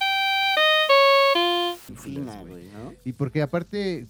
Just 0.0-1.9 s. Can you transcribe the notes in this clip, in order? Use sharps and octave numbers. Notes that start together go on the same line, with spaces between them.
G5
D#5
C#5
F4